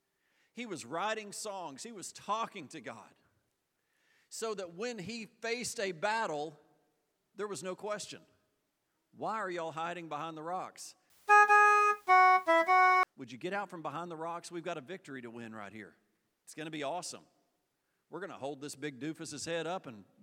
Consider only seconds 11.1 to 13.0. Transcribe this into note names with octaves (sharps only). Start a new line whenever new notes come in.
G#4 G#5
G#4 G#5
F#4 F#5
E4 E5
F#4 F#5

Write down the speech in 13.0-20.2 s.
Would you get out from behind the rocks? We've got a victory to win right here. It's going to be awesome. We're going to hold this big doofus's head up and